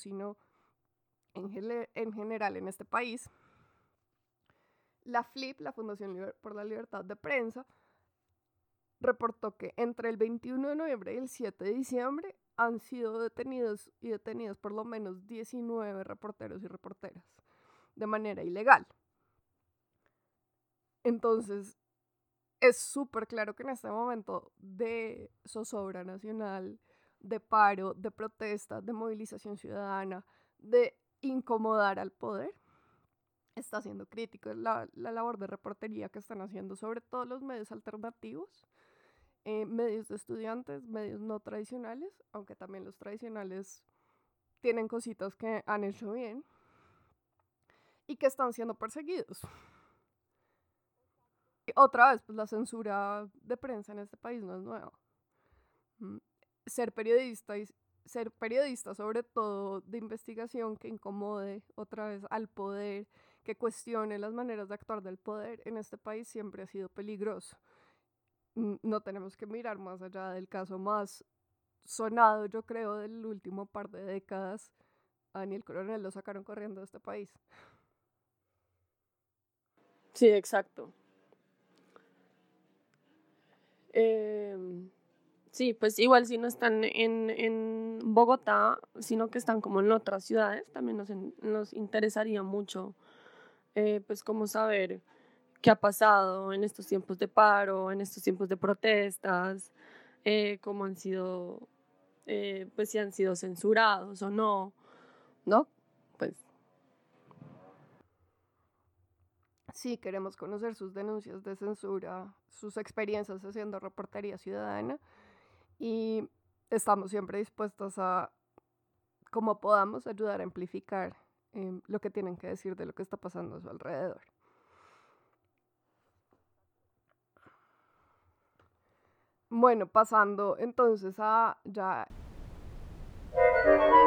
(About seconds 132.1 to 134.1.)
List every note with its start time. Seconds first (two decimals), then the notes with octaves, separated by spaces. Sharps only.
133.33 B4 C5 D#5 F5
133.52 A#4 E5 F#6
133.64 D4 G4 C#5 D#5
133.77 D#5 A5 C#6
133.89 D#4 A#4 C#5 B5